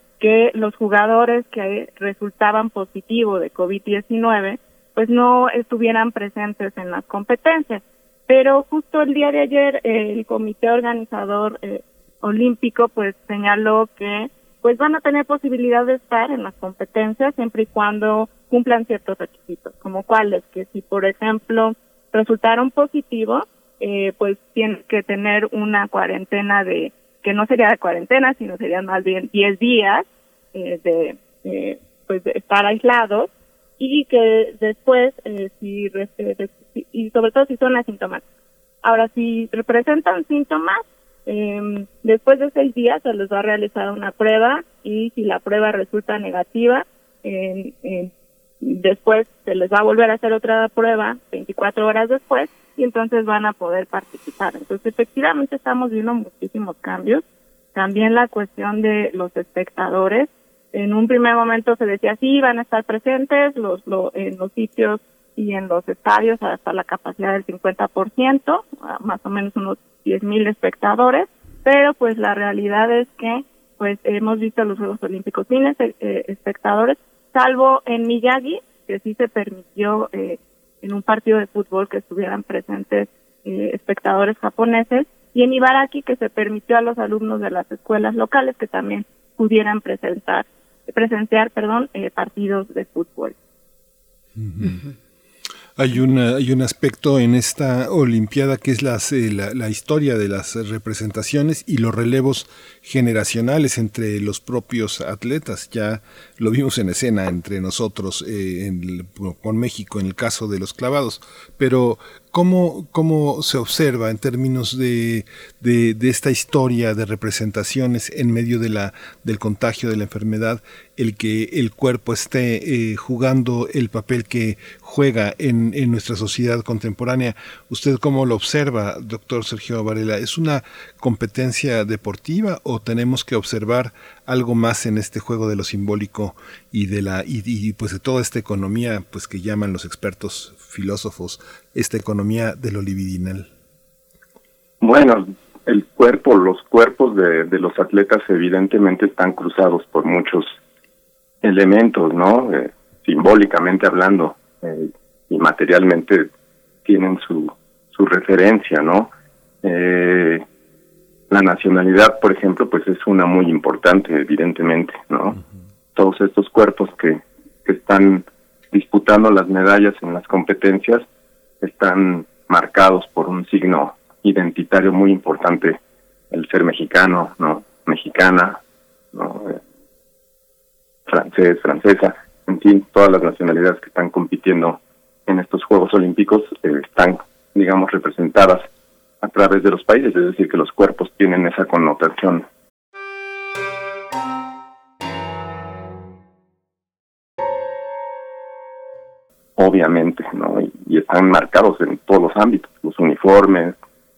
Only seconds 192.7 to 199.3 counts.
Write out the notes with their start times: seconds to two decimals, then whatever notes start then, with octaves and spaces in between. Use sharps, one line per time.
192.95 G4
193.55 G3
194.12 C4 A#5
195.01 F#2 E3 F#3 A#5
197.38 C5 C#5 A5 A#5